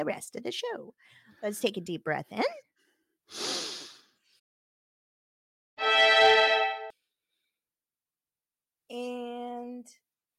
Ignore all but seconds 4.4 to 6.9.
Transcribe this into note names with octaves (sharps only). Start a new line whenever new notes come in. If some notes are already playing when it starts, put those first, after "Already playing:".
A4 E5 G5